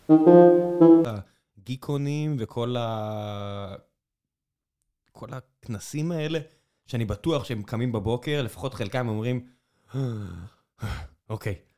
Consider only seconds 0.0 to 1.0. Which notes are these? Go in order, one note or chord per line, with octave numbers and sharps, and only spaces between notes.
D#3
F3
E3